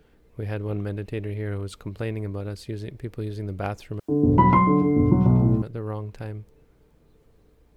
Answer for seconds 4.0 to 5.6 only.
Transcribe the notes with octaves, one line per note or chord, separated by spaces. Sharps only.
D3
E1
F#3 B5
F#3 C6
D3
D3
E1
F#3
B1
A2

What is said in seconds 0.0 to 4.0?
We had one meditator here who was complaining about us using people using the bathroom